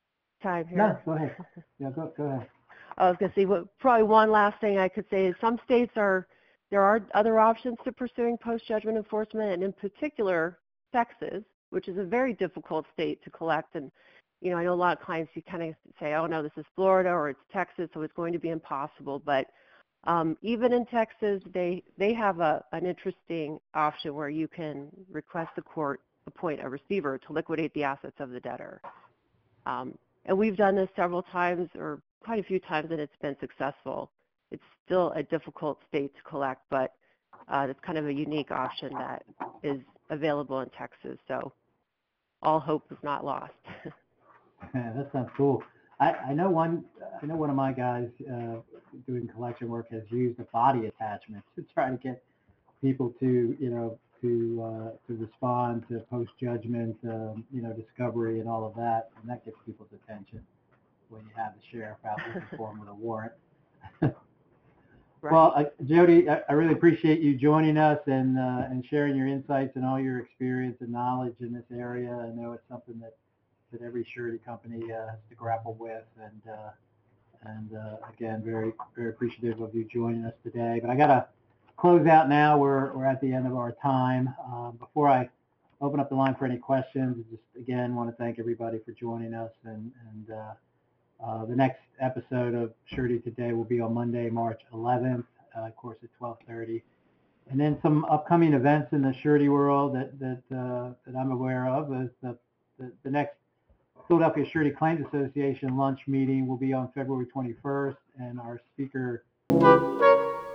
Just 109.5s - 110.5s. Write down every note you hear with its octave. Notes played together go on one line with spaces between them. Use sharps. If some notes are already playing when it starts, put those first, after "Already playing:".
Already playing: C#2 C#3 E3
G4 B4
A#4 C#5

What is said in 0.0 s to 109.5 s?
time here? No, go ahead. Yeah, go, go ahead. I was going to say, what, probably one last thing I could say is some states are, there are other options to pursuing post-judgment enforcement, and in particular, Texas, which is a very difficult state to collect. And, you know, I know a lot of clients, you kind of say, oh, no, this is Florida or it's Texas, so it's going to be impossible. But um, even in Texas, they, they have a, an interesting option where you can request the court appoint a receiver to liquidate the assets of the debtor. Um, and we've done this several times or quite a few times and it's been successful. It's still a difficult state to collect, but uh, it's kind of a unique option that is available in Texas. So all hope is not lost. That sounds cool. I, I know one, I know one of my guys, uh, doing collection work has used a body attachment to try to get people to, you know, to, uh, to respond to post-judgment, um, you know, discovery and all of that. And that gets people's attention when you have the sheriff out looking for them with a warrant. Right. Well, uh, Jody, I, I really appreciate you joining us and, uh, and sharing your insights and all your experience and knowledge in this area. I know it's something that, that every surety company, uh, has to grapple with and, uh, and, uh, again, very, very appreciative of you joining us today. But I gotta close out now. We're, we're at the end of our time. Um, before I open up the line for any questions, just again, want to thank everybody for joining us and, and, uh, uh, the next episode of Surety Today will be on Monday, March 11th, uh, of course, at 12:30. And then some upcoming events in the surety world that that uh, that I'm aware of is the, the the next Philadelphia Surety Claims Association lunch meeting will be on February 21st, and our speaker